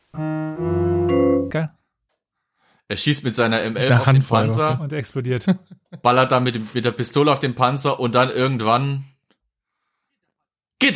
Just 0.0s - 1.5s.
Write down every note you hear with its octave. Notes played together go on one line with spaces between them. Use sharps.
D#3
F#2 E3 F4
C#4 B4 C5